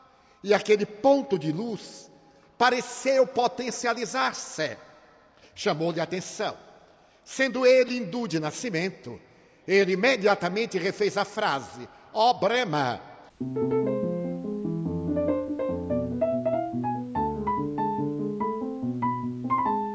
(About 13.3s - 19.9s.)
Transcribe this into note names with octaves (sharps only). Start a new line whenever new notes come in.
C3
A4
C3
A4
G#3 C5
F3
C4
G#3
E3
F2
D4
D5
D4 C5
D4
C5
F2
B2 D5
B3
E5
B2
E5
E4 F5
B2
G#5
B3
D2 A5
G#3
B5
D3
G#3 A5
D3
G#3
A3 B5
C4
B2
B2 B5
B2
C4
C6
B5
G#3 A5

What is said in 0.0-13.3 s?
E aquele ponto de luz pareceu potencializar-se. Chamou-lhe a atenção. Sendo ele hindu de nascimento, ele imediatamente refez a frase, ó Brahma,